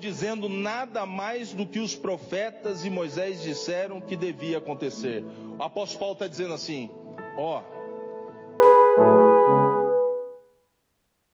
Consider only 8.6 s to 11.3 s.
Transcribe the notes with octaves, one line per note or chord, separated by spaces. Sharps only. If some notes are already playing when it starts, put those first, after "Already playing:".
Already playing: G#4 B4
A2 F#3 A3 G#4 B4
C#3 G#3 B3